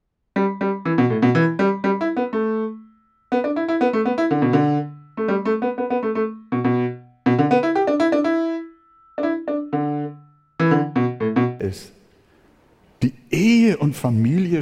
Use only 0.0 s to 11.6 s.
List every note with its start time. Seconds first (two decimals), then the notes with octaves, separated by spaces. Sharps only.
0.36 G3
0.61 G3
0.85 E3
0.98 B2
1.10 A2
1.22 B2
1.35 E3
1.59 G3
1.84 G3
2.01 E4
2.17 B3
2.33 A3
3.32 B3
3.44 D4
3.56 E4
3.68 E4
3.81 B3
3.93 A3
4.05 B3
4.18 E4
4.31 D3
4.42 B2
4.53 D3
5.17 A3
5.28 G3
5.45 A3
5.62 B3
5.78 B3
5.90 B3
6.03 A3
6.15 A3
6.52 B2
6.64 B2
7.26 B2
7.39 D3
7.51 B3
7.63 E4
7.75 G4
7.87 D4
8.00 E4
8.12 D4
8.24 E4
9.18 D4
9.23 E4
9.48 D4
9.73 D3
10.60 E3
10.71 D3
10.96 B2
11.20 A2
11.36 B2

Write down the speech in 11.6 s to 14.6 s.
ist, die Ehe und Familie